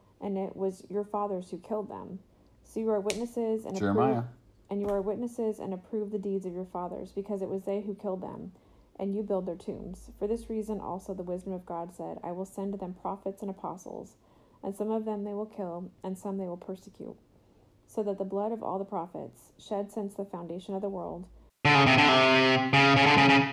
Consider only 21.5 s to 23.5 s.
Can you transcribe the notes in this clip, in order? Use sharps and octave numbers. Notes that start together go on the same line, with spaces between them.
D3
C#3
C3
D3
C3
C#3
C#3
D3
C#3
C#3